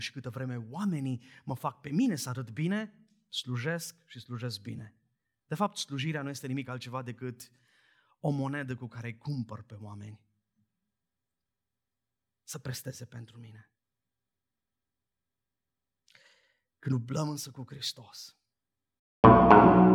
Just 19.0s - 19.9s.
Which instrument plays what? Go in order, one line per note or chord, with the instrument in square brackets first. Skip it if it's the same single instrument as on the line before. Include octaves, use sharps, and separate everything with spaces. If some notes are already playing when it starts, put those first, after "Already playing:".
[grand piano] B1 [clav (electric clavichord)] A2
[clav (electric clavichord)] G#2
[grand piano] F#3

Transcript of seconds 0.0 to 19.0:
și câtă vreme oamenii mă fac pe mine să arăt bine, slujesc și slujesc bine. De fapt, slujirea nu este nimic altceva decât o monedă cu care îi cumpăr pe oameni să presteze pentru mine. Când umblăm însă cu Hristos,